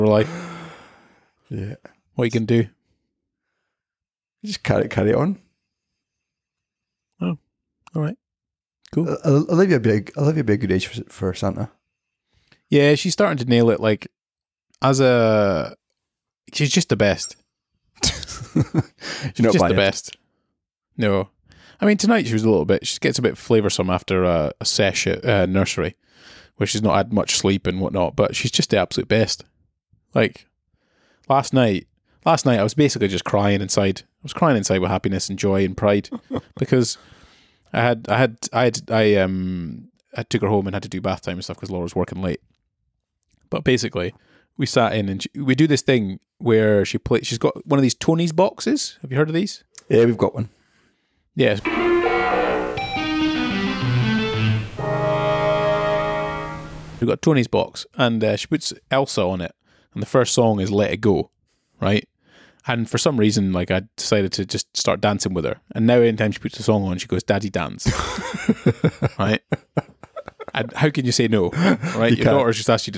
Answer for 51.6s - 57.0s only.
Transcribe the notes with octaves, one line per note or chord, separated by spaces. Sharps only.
A#3 E4
F4
A#4 F#5
B1 B4
G5
D#4
D#4
B3
G3
C4
B2
A3
A4
A2
C3 D#3 G#3 A#3 C#4 D#5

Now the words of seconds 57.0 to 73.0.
we've got Tonies box, and uh, she puts Elsa on it, and the first song is "Let It Go," right? And for some reason, like I decided to just start dancing with her, and now anytime she puts a song on, she goes "Daddy Dance," right? And how can you say no? Right? You Your can't. daughter's just asked you to